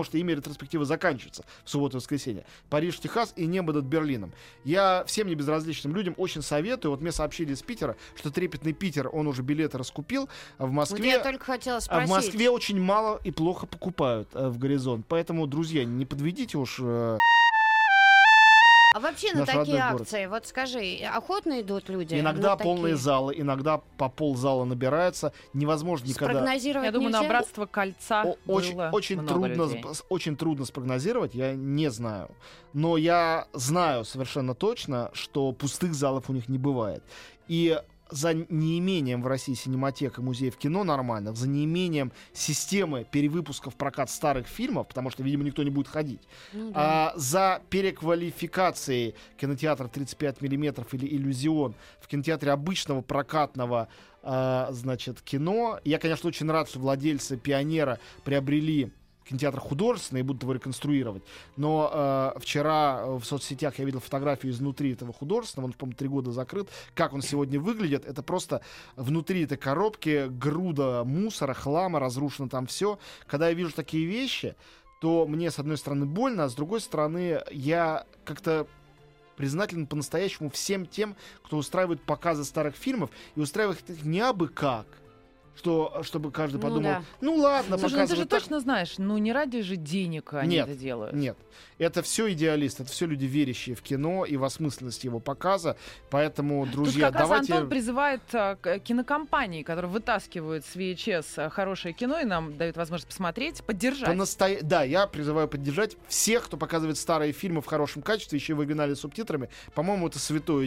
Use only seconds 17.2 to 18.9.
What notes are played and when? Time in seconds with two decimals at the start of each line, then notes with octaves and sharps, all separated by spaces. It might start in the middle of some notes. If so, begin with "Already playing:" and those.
Already playing: A#5
17.52 A5
17.88 G5
18.25 A5
18.62 A#5